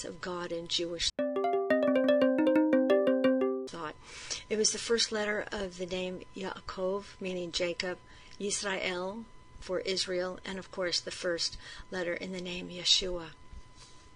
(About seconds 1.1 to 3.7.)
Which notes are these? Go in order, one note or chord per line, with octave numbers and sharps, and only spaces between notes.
C4 D5
G4
F5
G4
C4 D#5
C4 D5
C5
C4 D5
C4 C5
D#4
C5
D#4
C4 C5
G4 D5
C4 C5
C4 C5
G4